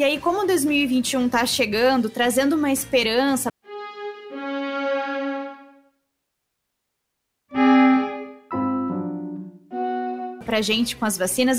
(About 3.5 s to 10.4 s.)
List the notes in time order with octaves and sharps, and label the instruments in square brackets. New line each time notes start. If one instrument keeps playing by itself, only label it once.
[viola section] G#4
C#4
[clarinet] C4 [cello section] G#4 D5
[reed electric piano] G#2 C4 F4 B5 E6
F3 F#3 D4
[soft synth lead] B3 [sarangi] F#4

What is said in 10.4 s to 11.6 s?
pra gente com as vacinas,